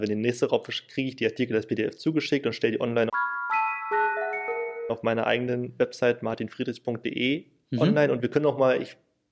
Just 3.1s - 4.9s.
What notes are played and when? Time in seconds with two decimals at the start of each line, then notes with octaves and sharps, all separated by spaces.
3.13 B5 C#6 F6 G#6
3.50 A5 E6 B6 D#7
3.91 G#4 A5 F#6 A#6
4.17 E5 F#5
4.33 C#7
4.48 A#4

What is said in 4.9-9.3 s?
auf meiner eigenen Website martinfriedrichs.de mhm. online und wir können auch mal, ich